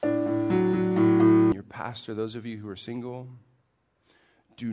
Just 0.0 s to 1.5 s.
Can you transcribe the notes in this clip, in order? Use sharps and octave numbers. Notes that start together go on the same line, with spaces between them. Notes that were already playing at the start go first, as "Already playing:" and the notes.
A2 D4
A2
F#3
F#3
A2
A2